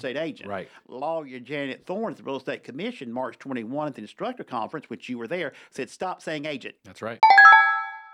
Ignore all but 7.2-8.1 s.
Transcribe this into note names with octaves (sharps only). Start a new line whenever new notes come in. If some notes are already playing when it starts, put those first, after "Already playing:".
A5
G5
G#6
E6
A5